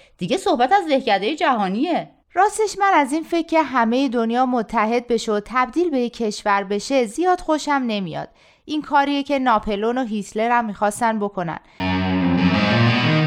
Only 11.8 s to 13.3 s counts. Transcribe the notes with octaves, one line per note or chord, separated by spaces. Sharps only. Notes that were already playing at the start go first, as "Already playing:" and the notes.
Already playing: F#2
F2
F#2
G#2
A#2
B2
D#3